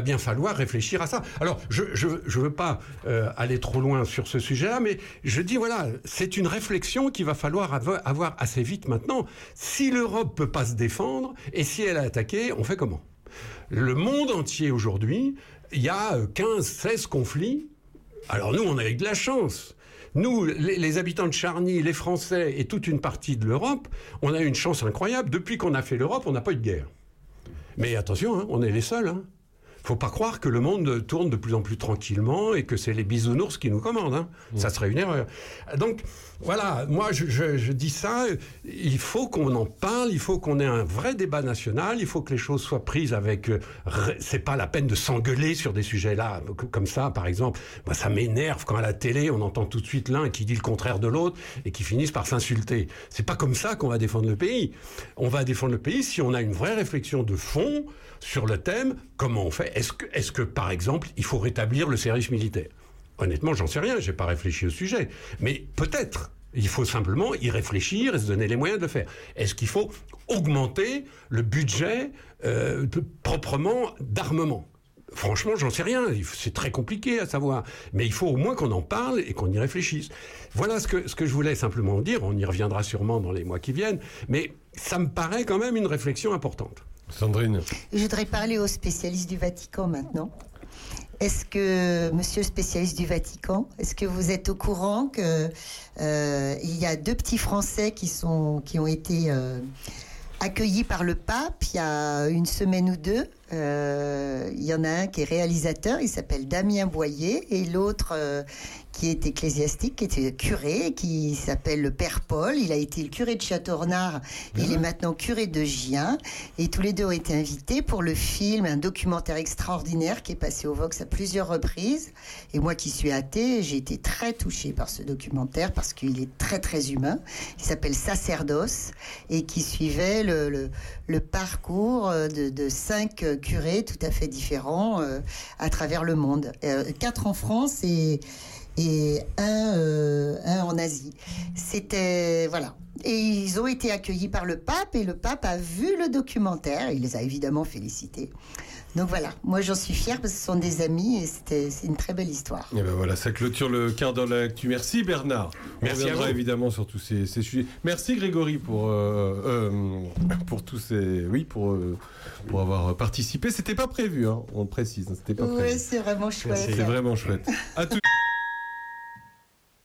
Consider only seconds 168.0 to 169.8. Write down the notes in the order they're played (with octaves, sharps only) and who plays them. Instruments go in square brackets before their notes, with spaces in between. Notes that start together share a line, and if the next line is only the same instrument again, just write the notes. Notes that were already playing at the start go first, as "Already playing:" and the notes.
[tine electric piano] A#5 G#6 A#6